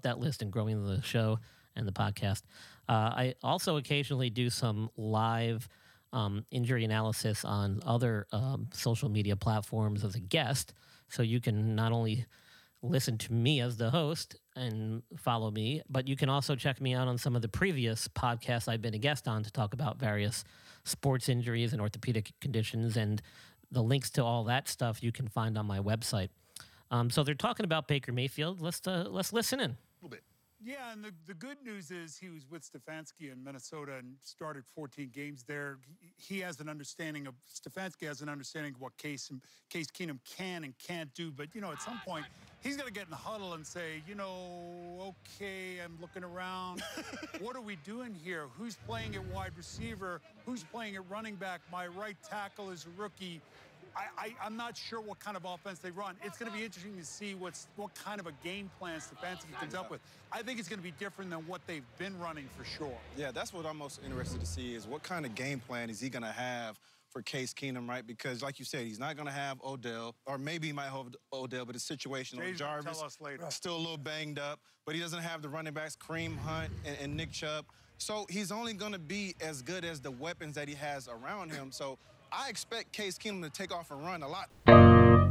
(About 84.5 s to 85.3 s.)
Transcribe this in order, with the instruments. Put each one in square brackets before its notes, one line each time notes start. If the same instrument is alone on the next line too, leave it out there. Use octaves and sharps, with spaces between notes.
[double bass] F#1 [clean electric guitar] A#2 A#3 [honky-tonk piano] D5 D#5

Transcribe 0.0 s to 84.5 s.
that list and growing the show and the podcast. Uh, I also occasionally do some live um, injury analysis on other um, social media platforms as a guest. So, you can not only listen to me as the host and follow me, but you can also check me out on some of the previous podcasts I've been a guest on to talk about various sports injuries and orthopedic conditions. And the links to all that stuff you can find on my website. Um, so they're talking about Baker Mayfield. Let's uh, let's listen in. Yeah, and the, the good news is he was with Stefanski in Minnesota and started 14 games there. He, has an understanding of Stefanski has an understanding of what Case Case Keenum can and can't do. But you know, at some point, he's going to get in the huddle and say, you know, okay, I'm looking around. what are we doing here? Who's playing at wide receiver? Who's playing at running back? My right tackle is a rookie. I, I, am not sure what kind of offense they run. It's going to be interesting to see what's what kind of a game plan Stefanski comes up with. I think it's going to be different than what they've been running for sure. Yeah, that's what I'm most interested to see is what kind of game plan is he going to have for Case Keenum, right? Because, like you said, he's not going to have Odell, or maybe he might have Odell, but the situation with Jarvis tell us later. still a little banged up. But he doesn't have the running backs, Kareem Hunt and, and Nick Chubb. So he's only going to be as good as the weapons that he has around him. So I expect Case Keenum to take off and run a lot